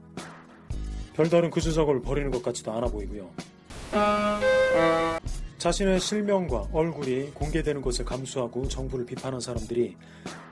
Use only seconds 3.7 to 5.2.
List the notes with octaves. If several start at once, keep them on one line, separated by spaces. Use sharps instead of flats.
G#3
C5
E3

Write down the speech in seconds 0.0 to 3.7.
별다른 구조 작업을 벌이는 것 같지도 않아 보이고요.